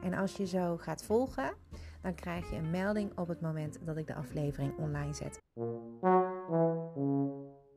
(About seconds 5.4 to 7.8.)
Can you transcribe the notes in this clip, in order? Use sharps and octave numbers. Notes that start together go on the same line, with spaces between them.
A#2
F#3
E3
C#3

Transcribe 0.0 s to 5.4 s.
En als je zo gaat volgen, dan krijg je een melding op het moment dat ik de aflevering online zet.